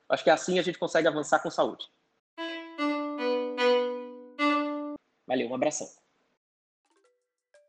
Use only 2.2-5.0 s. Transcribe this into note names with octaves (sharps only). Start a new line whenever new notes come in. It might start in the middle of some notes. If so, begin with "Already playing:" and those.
E4
D4
B3
B3
D4